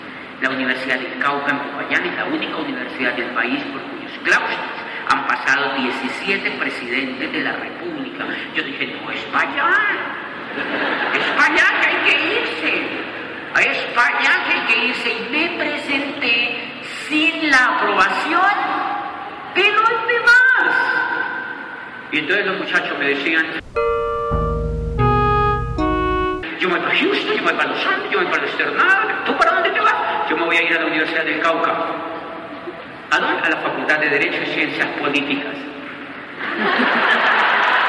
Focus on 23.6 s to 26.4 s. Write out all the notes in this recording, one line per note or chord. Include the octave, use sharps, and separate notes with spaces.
A#4 D5
A1 D#2
B2 G#4
D#4 F#4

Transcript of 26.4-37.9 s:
yo me voy para Houston, yo me voy para Los Andes, yo me voy para el Externado, ¿tú para dónde te vas? Yo me voy a ir a la Universidad del Cauca. ¿A dónde? A la Facultad de Derecho y Ciencias Políticas.